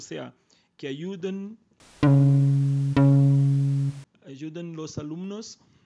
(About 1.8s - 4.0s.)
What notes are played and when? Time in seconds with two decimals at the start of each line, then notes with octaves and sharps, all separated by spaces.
2.03 D3
2.07 C#3
2.97 C#3